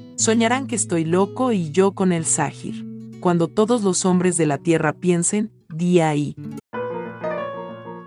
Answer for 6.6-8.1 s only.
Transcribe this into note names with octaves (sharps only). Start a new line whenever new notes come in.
A#2 B4
F3 A#3
A#2
F3 A#3 D#5
D5
A#2 C#5
F3 A#3
A#2
F3 A#3